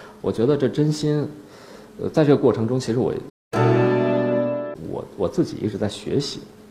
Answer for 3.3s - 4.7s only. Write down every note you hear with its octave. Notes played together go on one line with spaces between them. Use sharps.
B2 G3 G#3 A#3 D4 E4 F#4 A4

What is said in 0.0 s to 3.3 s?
我觉得这真心，呃，在这个过程中，其实我